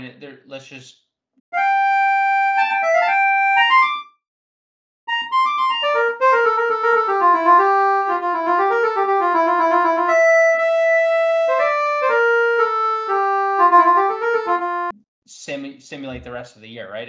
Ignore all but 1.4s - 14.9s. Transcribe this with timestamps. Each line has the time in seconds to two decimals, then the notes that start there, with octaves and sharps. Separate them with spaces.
1.53 F5
1.57 G5
2.57 A5
2.69 G5
2.82 E5
2.94 F5
3.02 A5
3.08 G5
3.57 A#5
3.70 C6
3.82 D6
5.08 A#5
5.32 C6
5.45 D6
5.58 C6
5.70 A#5
5.83 D5
5.95 A#4
6.21 C5
6.32 A#4
6.44 A4
6.57 A#4
6.69 A4
6.83 A#4
6.96 A4
7.08 G4
7.20 F4
7.33 E4
7.45 F4
7.58 G4
8.08 F4
8.20 F4
8.33 E4
8.46 F4
8.58 G4
8.70 A#4
8.83 A4
8.96 G4
9.07 G4
9.20 F4
9.33 E4
9.46 F4
9.59 E4
9.70 F4
9.83 E4
9.96 F4
10.08 E5
10.58 E5
11.48 C5
11.59 D5
12.02 C5
12.09 A#4
12.58 A4
13.08 G4
13.58 F4
13.70 F4
13.77 E4
13.84 F4
13.96 G4
14.09 A4
14.21 A#4
14.33 A4
14.46 F4
14.59 F4